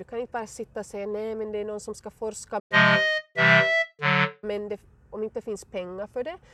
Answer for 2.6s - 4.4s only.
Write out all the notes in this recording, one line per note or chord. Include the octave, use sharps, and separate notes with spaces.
C3 F3 G#3 D#5
C3 E3 G3 E5
D3 F#3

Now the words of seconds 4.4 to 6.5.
men det, om det inte finns pengar för det,